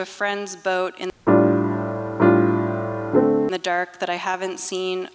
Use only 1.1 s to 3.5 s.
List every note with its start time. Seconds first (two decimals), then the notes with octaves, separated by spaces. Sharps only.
1.27 A2 G3 D4 F4
2.20 A2 G3 D4 F4
3.13 D3 A3 C4